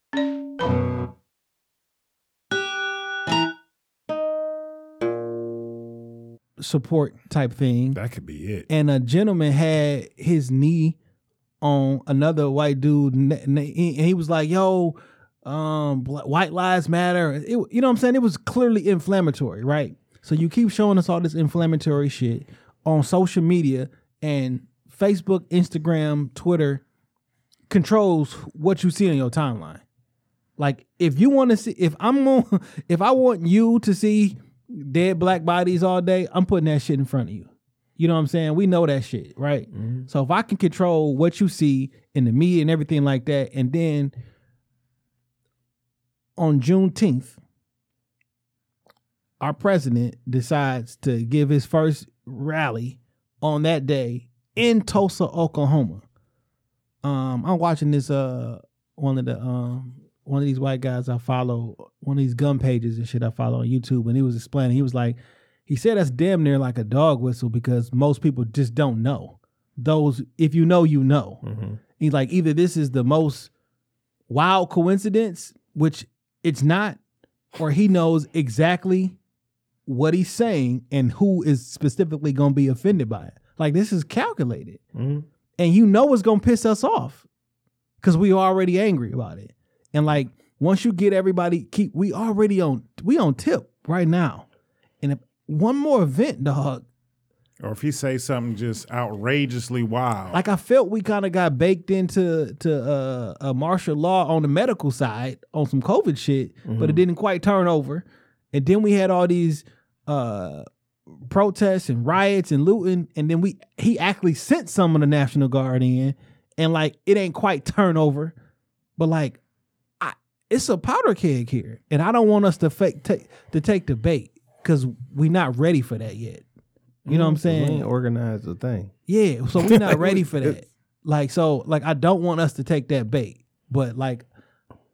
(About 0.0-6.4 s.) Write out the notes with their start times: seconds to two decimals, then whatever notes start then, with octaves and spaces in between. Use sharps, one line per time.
0.13 C#4 D5
0.59 F#2 B2 B4 B5
2.51 G4 F#6
3.27 E3 E4 A#5
4.09 D#4
5.01 A#2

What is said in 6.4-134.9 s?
support type thing. That could be it. and a gentleman had his knee on another white dude, ne- ne- and he was like, "Yo, um, white lives matter." It, you know what I'm saying? It was clearly inflammatory, right? So you keep showing us all this inflammatory shit on social media and Facebook, Instagram, Twitter controls what you see on your timeline. Like if you want to see, if I'm on, if I want you to see dead black bodies all day, I'm putting that shit in front of you. You know what I'm saying? We know that shit, right? So if I can control what you see in the media and everything like that, and then on Juneteenth, our president decides to give his first rally on that day in Tulsa, Oklahoma. Um, I'm watching this uh one of the um one of these white guys I follow, one of these gun pages and shit I follow on YouTube, and he was explaining, he was like, he said that's damn near like a dog whistle because most people just don't know. Those, if you know, you know. He's like, either this is the most wild coincidence, which it's not, or he knows exactly what he's saying and who is specifically going to be offended by it. Like this is calculated, mm-hmm. and you know it's going to piss us off because we already angry about it. And like once you get everybody, keep we already on we on tip right now, and if one more event, dog. Or if he say something just outrageously wild, Like I felt we kind of got baked into to uh, a martial law on the medical side on some COVID shit, but it didn't quite turn over. And then we had all these uh, protests and riots and looting, and then we he actually sent some of the National Guard in, and like it ain't quite turn over, but like I, it's a powder keg here, and I don't want us to fake take to take the bait because we're not ready for that yet. You know what I'm mm-hmm. We saying? ain't organized a thing. Yeah, so we're not ready for that. Like, so, like, I don't want us to take that bait, but like,